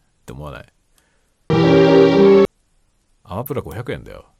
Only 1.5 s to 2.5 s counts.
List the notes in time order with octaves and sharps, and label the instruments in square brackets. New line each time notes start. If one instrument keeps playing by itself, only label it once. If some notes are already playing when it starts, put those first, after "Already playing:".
Already playing: [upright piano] E3 [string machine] G4 A#4
[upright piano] C#4
C#4
[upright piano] G3 [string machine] A4 C#5